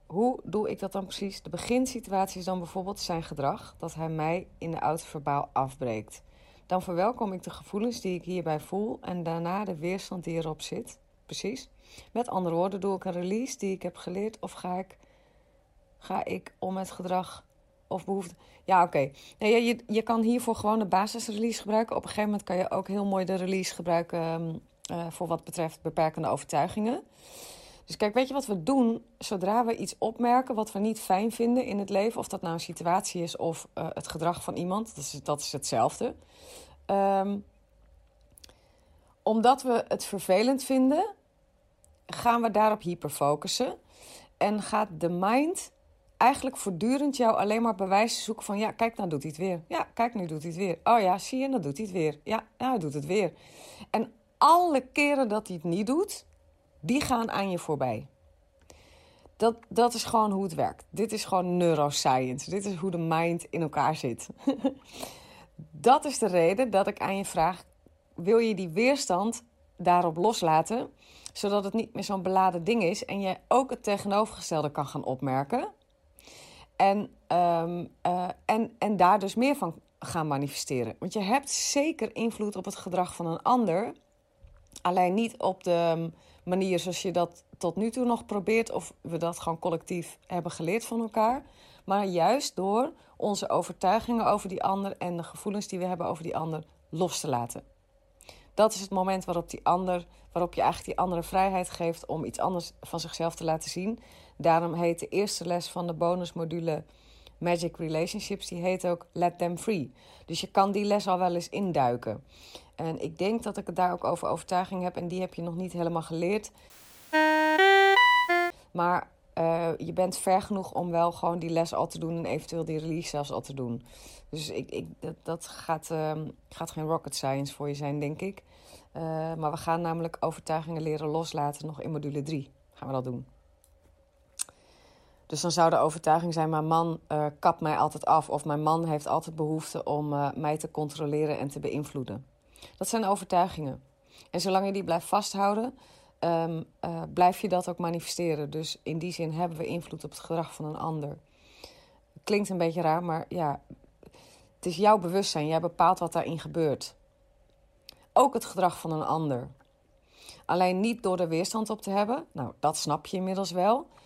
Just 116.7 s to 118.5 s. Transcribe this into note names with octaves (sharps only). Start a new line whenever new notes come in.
D#4
G4
B5
F4